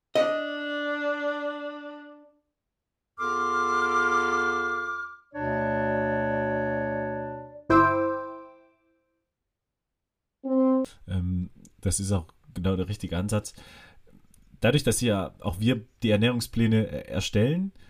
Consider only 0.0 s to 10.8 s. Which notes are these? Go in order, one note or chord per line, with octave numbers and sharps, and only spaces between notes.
D4 D#5
E2 F4 A4 C6 D6 F6
D2 B2 D4 C#5 D5
G1 E4 C5 G5 D6 E6
C4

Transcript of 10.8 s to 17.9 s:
ähm, das ist auch genau der richtige Ansatz. Dadurch, dass ja auch wir die Ernährungspläne äh, erstellen,